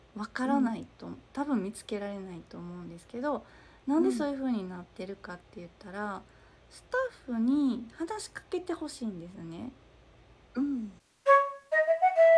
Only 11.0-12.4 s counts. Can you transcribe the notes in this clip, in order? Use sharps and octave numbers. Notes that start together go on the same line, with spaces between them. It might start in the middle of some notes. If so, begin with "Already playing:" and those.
C#5
D#5
E5
F#5
E5